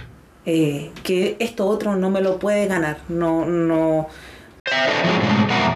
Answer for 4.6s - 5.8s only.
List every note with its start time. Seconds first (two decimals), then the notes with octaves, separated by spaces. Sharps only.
4.67 C5 E5
4.87 D4 A4 B4 C5 D#5 E5
5.04 F3 F#3 G#3 C4
5.21 G#2 B2 D3 G#3 A3
5.50 F2 B2 A#4 E5 F#5 A#5